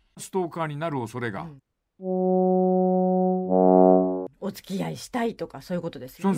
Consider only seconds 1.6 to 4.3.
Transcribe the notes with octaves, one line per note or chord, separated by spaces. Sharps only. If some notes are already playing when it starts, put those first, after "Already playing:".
F#3
F#2